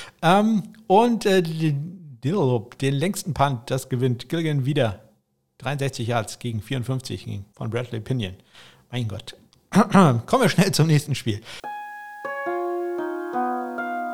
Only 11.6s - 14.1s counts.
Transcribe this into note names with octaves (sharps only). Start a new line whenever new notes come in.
G#5
C#5
F4
D#4
B3
F5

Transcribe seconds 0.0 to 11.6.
Ähm, und den längsten Punt, das gewinnt Gilligan wieder. 63 Yards gegen 54 von Bradley Pinion. Mein Gott, Kommen wir schnell zum nächsten Spiel.